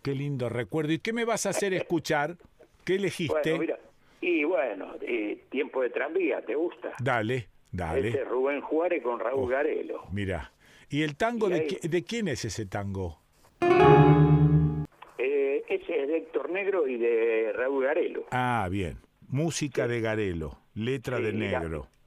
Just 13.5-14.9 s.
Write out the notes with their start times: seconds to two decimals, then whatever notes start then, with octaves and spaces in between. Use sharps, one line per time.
13.62 F4
13.70 F#4
13.79 D#2 D3 G#4